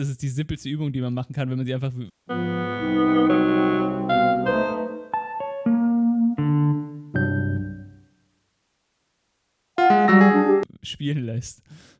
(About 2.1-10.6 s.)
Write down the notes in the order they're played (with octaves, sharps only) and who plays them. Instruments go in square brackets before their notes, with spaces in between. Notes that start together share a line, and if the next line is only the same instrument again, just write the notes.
[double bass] G#2 [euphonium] F3 [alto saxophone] B3
[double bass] C2 C4 [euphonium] D#4
[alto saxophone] F#3
[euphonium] B2 [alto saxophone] F5
[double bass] A3 D#4 [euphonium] B4 [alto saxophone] C5
[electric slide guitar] A5
C#5
A#3
D3
[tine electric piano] C2 G2 F#3 G6
[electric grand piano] F4 [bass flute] F#5
[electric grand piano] G#3
[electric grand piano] F#3 E6 A#6 [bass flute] G3
[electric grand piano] G#4
[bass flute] D4
G4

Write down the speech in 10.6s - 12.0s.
spielen lässt.